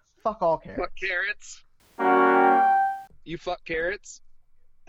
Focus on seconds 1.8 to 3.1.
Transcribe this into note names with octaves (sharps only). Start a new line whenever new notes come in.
G3 A#3 C#4 F#4 F#5
G5